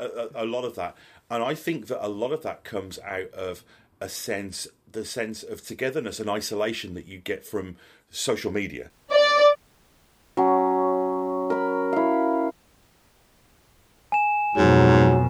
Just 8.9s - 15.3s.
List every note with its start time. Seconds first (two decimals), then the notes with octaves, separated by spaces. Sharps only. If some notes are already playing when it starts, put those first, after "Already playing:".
9.12 D5
10.37 F#3 C#4
11.50 A#4 B5
11.93 E4 F5
14.12 G#5 E7
14.57 F2 G#2 B2 F#3